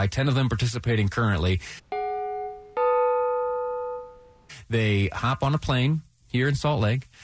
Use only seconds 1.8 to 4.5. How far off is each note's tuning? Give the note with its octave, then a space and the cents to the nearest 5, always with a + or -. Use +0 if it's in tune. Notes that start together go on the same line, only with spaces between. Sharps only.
G#4 +0 F#5 +0
B4 +0 A5 +0 D#6 +0